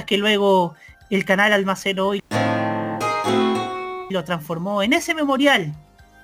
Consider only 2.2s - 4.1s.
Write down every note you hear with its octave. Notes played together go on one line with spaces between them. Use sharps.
A2 D3 D#3 F3 C4
G#4 A#4 C5 D#5
A3 C4 E4 F#4 G#4
F#4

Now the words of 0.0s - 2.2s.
que luego el canal almacenó y